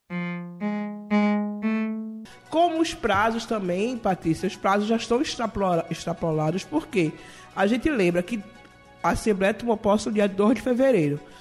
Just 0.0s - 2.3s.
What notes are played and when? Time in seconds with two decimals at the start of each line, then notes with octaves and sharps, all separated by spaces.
0.10 F3
0.61 G#3
1.11 G#3
1.62 A3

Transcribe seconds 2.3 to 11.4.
Como os prazos também, Patrícia, os prazos já estão extrapolados, porque a gente lembra que a Assembleia tomou posse no dia 2 de fevereiro.